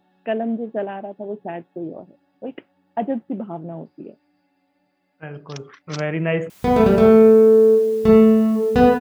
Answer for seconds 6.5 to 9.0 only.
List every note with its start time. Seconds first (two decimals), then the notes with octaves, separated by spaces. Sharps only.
6.64 B3
6.76 A3
6.86 G3
6.98 A3
8.05 A3
8.76 B3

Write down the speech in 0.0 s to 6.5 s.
कलम जो चला रहा था, वो शायद कोई और है। वो एक अजब सी भावना होती है। बिल्कुल वेरी नाइस.